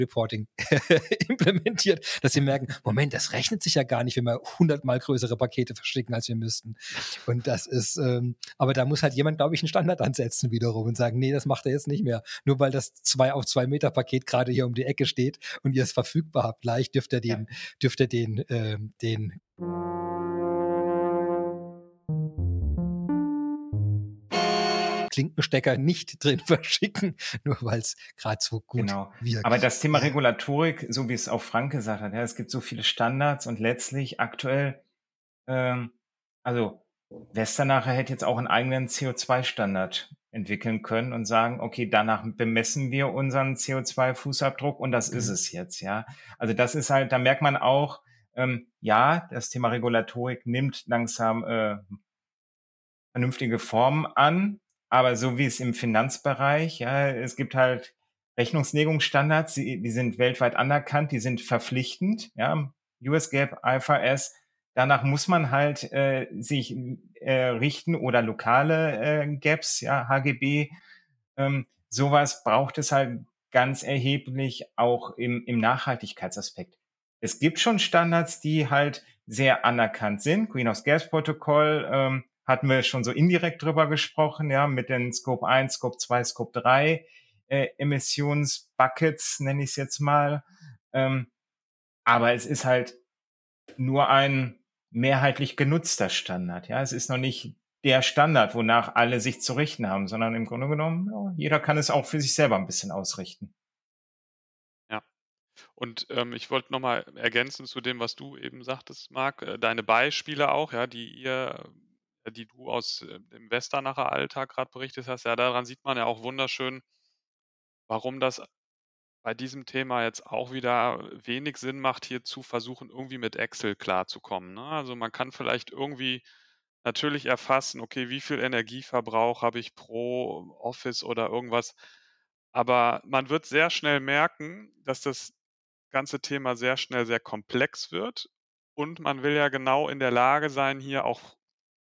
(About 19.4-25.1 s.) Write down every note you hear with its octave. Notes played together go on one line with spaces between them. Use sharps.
F#2 F3
D#3
F2
D2
F3
D4
G#2
F3 G#3 F4 F#4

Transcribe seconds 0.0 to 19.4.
Reporting implementiert, dass sie merken, Moment, das rechnet sich ja gar nicht, wenn wir hundertmal größere Pakete verschicken, als wir müssten. Und das ist, ähm, aber da muss halt jemand, glaube ich, einen Standard ansetzen wiederum und sagen, nee, das macht er jetzt nicht mehr. Nur weil das zwei auf zwei Meter Paket gerade hier um die Ecke steht und ihr es verfügbar habt, gleich dürft ihr den, ja. dürft ihr den, äh, den